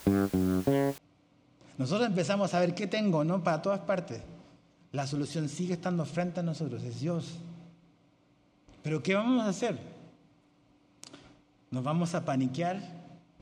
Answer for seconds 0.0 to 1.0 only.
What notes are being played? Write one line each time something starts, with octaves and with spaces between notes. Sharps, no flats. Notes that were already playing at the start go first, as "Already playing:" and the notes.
G2
F#2
C#3